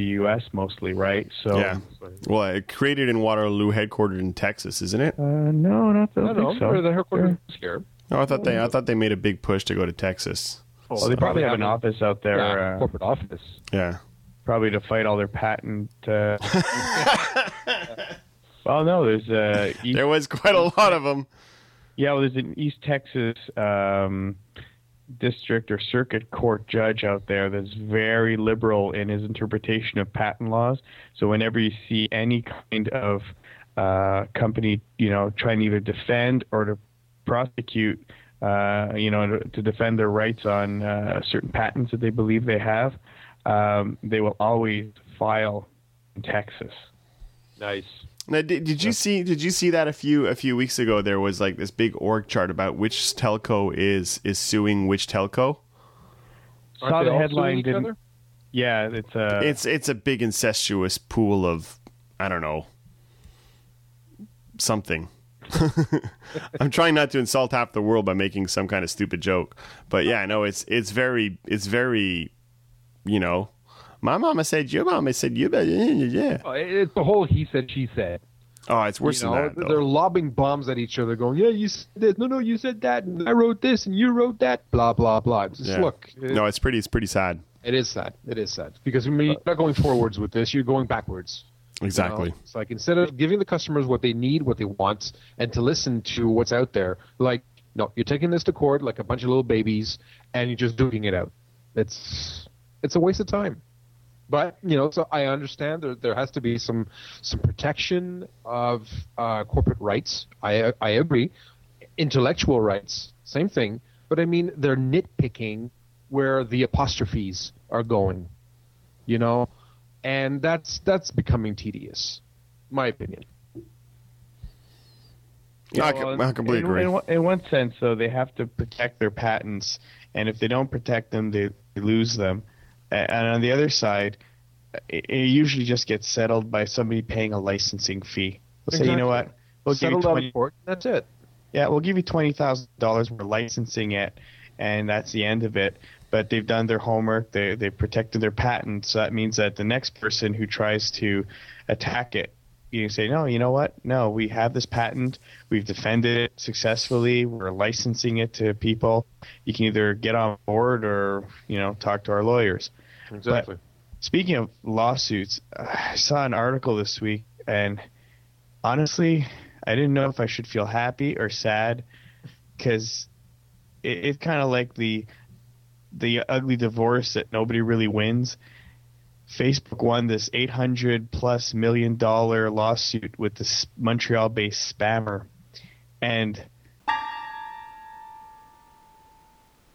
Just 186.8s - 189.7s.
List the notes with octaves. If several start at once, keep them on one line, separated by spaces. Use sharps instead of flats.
A5 A#5 D6 G#6 A#6 F7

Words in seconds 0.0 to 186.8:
U.S. mostly, right? So yeah. Well, it created in Waterloo, headquartered in Texas, isn't it? Uh, no, not that. I don't know. So. The headquarters yeah. here. No, I thought they. I thought they made a big push to go to Texas. Well, so. they probably have an office out there. Yeah, uh, corporate office. Yeah. Probably to fight all their patent. Uh, well, no, there's. Uh, East, there was quite a lot of them. Yeah, well, there's an East Texas. Um, district or circuit court judge out there that's very liberal in his interpretation of patent laws. So whenever you see any kind of uh, company, you know, trying to either defend or to prosecute, uh, you know, to, defend their rights on uh, certain patents that they believe they have, um, they will always file in Texas. Nice. Now, did, did you see? Did you see that a few a few weeks ago? There was like this big org chart about which telco is is suing which telco. Aren't Saw the headline. Didn't, yeah, it's a it's it's a big incestuous pool of I don't know something. I'm trying not to insult half the world by making some kind of stupid joke, but yeah, no, it's it's very it's very you know my mama said your mama said you, yeah, yeah. Oh, it's the whole he said she said. Oh, it's worse you know, than that. Though. they're lobbing bombs at each other, going, "Yeah, you said this. No, no, you said that. And I wrote this, and you wrote that. Blah blah blah." Just Yeah. look, it, no, it's pretty. It's pretty sad. it is sad. It is sad because I mean, you're not going forwards with this. You're going backwards. you know? Exactly. It's like instead of giving the customers what they need, what they want, and to listen to what's out there, like no, you're taking this to court like a bunch of little babies, and you're just duking it out. It's it's a waste of time. But you know, so I understand there there has to be some some protection of uh, corporate rights. I I agree. Intellectual rights, same thing. But I mean, they're nitpicking where the apostrophes are going. You know, and that's that's becoming tedious, my opinion. I, com- I completely in, agree. In, one- in one sense, though, they have to protect their patents, and if they don't protect them, they, they lose them. And on the other side, it, it usually just gets settled by somebody paying a licensing fee. They'll say, you know what, we'll give you Settled twenty. in court. That's it. Yeah, we'll give you twenty thousand dollars. We're licensing it, and that's the end of it. But they've done their homework. They they protected their patent, so that means that the next person who tries to attack it, you can say, no, you know what? No, we have this patent. We've defended it successfully. We're licensing it to people. You can either get on board or you know talk to our lawyers. Exactly. Speaking of lawsuits, I saw an article this week, and honestly, I didn't know if I should feel happy or sad because it, it's kind of like the the ugly divorce that nobody really wins. Facebook won this 800 plus million dollar lawsuit with this Montreal-based spammer, and